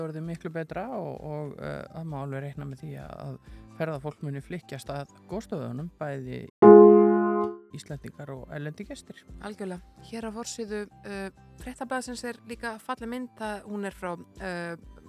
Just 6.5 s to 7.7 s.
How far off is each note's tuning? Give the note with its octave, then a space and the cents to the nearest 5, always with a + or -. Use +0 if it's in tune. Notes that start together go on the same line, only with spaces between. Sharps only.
G#3 +0 F4 +0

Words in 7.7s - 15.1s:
Íslandingar og ellendi gestir. Algjörlega. Hér á fórsíðu uh, fréttablaðsins er líka falleg mynd að hún er frá uh,